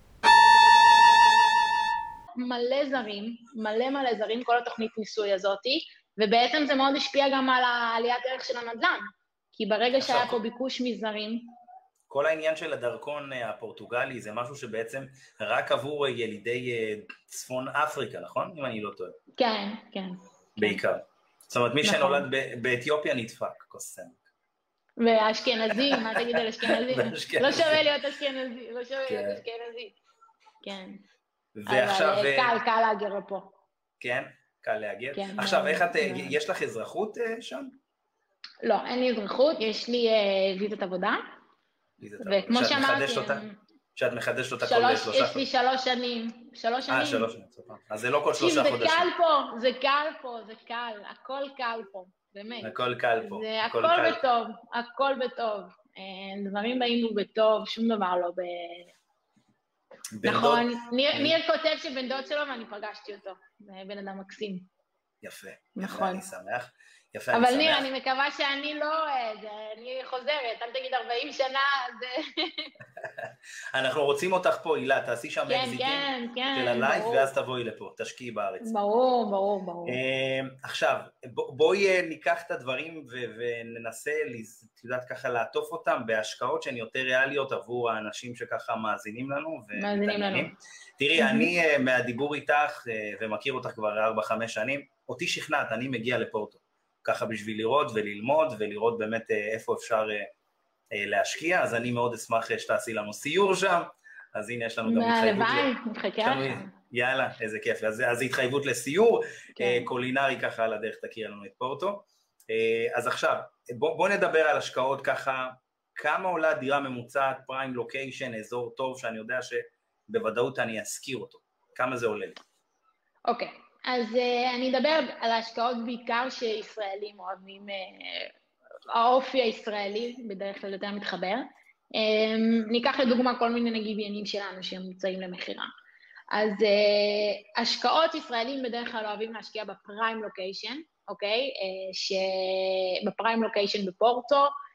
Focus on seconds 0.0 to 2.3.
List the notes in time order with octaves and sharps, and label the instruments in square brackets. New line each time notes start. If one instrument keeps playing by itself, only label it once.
[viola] A5 A#5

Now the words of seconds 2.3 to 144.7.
מלא זרים, מלא מלא זרים, כל התוכנית ניסוי הזאתי, ובעצם זה מאוד השפיע גם על העליית ערך של הנדל"ן, כי ברגע עכשיו, שהיה פה ביקוש מזרים... כל העניין של הדרכון אה, הפורטוגלי זה משהו שבעצם רק עבור ילידי אה, צפון אפריקה, נכון? אם אני לא טועה. כן, כן. בעיקר. כן. זאת אומרת, מי נכון. שנולד באתיופיה נדפק, קוסם. ואשכנזי, מה תגיד על אשכנזי? לא שווה להיות אשכנזי, לא שווה להיות כן. אשכנזי. כן. ועכשיו... אבל אה, קל, קל להגר לפה. כן? קל להגר? כן. עכשיו, איך את, כן. יש לך אזרחות אה, שם? לא, אין לי אזרחות, יש לי אה, ויזת עבודה. ויזת עבודה. וכמו שאמרתי... שאת מחדשת אותה כל שלושה חודשים. יש לי שלוש שנים. שלוש שנים. אה, שלוש שנים, אז זה לא כל שלושה חודשים. זה קל פה, זה קל פה, זה קל, הכל קל פה, באמת. הכל קל פה. זה הכל בטוב, הכל בטוב. דברים באים בטוב, שום דבר לא ב... נכון, ניר, כן. ניר כותב שבן דוד שלו ואני פגשתי אותו, זה בן אדם מקסים. יפה, נכון. אני שמח. יפה, אני שמח. אבל ניר, אני מקווה שאני לא, אה, אני חוזרת, אל תגיד 40 שנה, זה... אנחנו רוצים אותך פה, הילה, תעשי שם כן, אקזיטים כן, כן, של הלייב, ואז תבואי לפה, תשקיעי בארץ. ברור, ברור, ברור. אמ, עכשיו, בואי אה, ניקח את הדברים וננסה, את יודעת, ככה לעטוף אותם בהשקעות שהן יותר ריאליות עבור האנשים שככה מאזינים לנו. מאזינים לנו. תראי, אני אה, מהדיבור איתך, ומכיר אותך כבר 4-5 שנים, אותי שכנעת, אני מגיע לפורטו. ככה בשביל לראות וללמוד ולראות באמת אה, איפה אפשר אה, אה, להשקיע, אז אני מאוד אשמח שתעשי לנו סיור שם, אז הנה יש לנו גם התחייבות. הלוואי, מחכה לך. יאללה, איזה כיף. אז, אז התחייבות לסיור, כן. קולינרי ככה על הדרך תכיר לנו את פורטו. אז עכשיו, בוא, בוא נדבר על השקעות ככה, כמה עולה דירה ממוצעת, פריים לוקיישן, אזור טוב, שאני יודע שבוודאות אני אזכיר אותו. כמה זה עולה לי? אוקיי, okay. אז uh, אני אדבר על ההשקעות בעיקר שישראלים אוהבים, uh, האופי הישראלי בדרך כלל יותר מתחבר. Um, ניקח לדוגמה כל מיני נגיד עניינים שלנו שהם מוצאים למכירה. אז השקעות ישראלים בדרך כלל אוהבים להשקיע בפריים לוקיישן, אוקיי? שבפריים לוקיישן בפורטו,